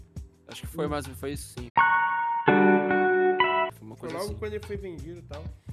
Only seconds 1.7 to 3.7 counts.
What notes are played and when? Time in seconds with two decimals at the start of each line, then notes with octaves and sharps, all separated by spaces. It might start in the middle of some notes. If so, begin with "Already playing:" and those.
1.77 A#5 C#6 F#6
2.48 G3 D4 F#4 A4
2.91 F#4
3.40 E5 B5